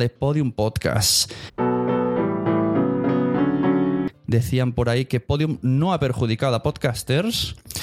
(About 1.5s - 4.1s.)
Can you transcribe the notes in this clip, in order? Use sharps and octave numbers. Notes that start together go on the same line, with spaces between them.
B2 F#3 B3 F#4 A4
B2 F#3 B3 F#4 A4
A2 E3 G3
A2 E3 G3
C#3 F#3 B3
C#3 F#3 B3
D3 F#3 C#4
D3 F#3 C#4